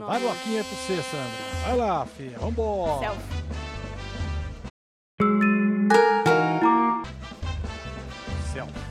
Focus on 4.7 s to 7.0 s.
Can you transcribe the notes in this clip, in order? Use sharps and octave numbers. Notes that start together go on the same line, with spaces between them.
F#3 G#3 G#4 E6
A6 D#7
A4 A#4 G#5 F#6 A#6
E3 D#4 F#4 A#4 F5 G#5 F6
A#3 E4 A#5 D6